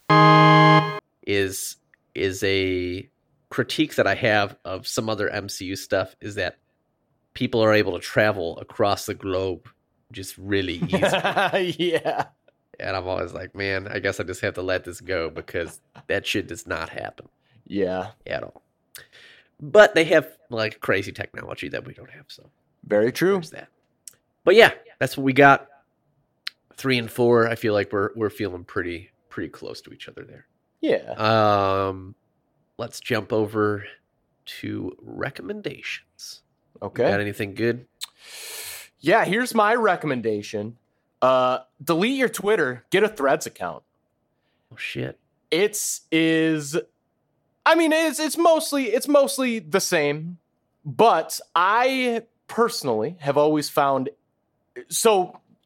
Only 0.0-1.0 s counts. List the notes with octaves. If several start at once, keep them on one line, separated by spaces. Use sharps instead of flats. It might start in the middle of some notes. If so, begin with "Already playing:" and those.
D#3 G#4 C6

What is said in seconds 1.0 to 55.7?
is is a critique that I have of some other MCU stuff is that people are able to travel across the globe just really easy. yeah. and I'm always like, man, I guess I just have to let this go because that shit does not happen Yeah. at all. But they have like crazy technology that we don't have, so Very true. there's that. But yeah, that's what we got. Three and four, I feel like we're we're feeling pretty pretty close to each other there. Yeah. Um, let's jump over to recommendations. Okay. Got anything good? Yeah, here's my recommendation. Uh delete your Twitter, get a Threads account. Oh shit! It's is I mean it's it's mostly it's mostly the same, but I personally have always found so